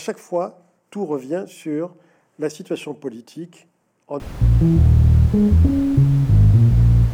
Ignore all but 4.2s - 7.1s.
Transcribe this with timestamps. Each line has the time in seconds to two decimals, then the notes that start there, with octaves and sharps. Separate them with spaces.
4.41 A#1
4.61 E3
4.76 D#1
5.34 G#3
5.51 E2
5.65 C#4
5.97 C#3
6.29 G#1
6.54 A#2
6.71 A#1